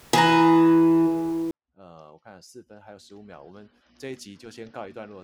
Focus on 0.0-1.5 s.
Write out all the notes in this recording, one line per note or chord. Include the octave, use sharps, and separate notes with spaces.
E3 G#4 B4 A#5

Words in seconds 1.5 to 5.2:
呃，我看四分还有十五秒，我们这一集就先告一段落。